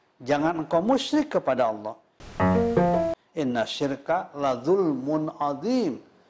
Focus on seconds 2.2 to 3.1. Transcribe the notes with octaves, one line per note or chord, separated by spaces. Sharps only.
F#2
A#3
F3
E4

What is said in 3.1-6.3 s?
Inna syirka la zulmun azim.